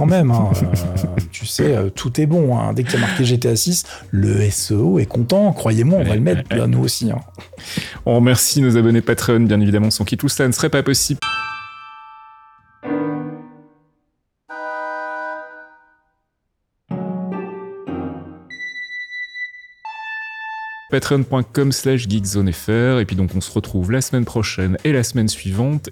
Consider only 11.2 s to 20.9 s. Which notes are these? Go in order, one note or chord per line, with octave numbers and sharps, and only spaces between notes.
A5 D6 E6 G6
D#3 B3 D4
D#4 B4 G5
F#3 G#3
G4 A5
F2 D#3 C4 C#4
B6
A5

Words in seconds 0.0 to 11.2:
même. hein. Euh, tu sais, euh, tout est bon. hein. Dès qu'il y a marqué GTA 6, le SEO est content. Croyez-moi, on va le mettre là, nous aussi. hein. On remercie nos abonnés Patreon, bien évidemment, sans qui tout cela ne serait pas possible.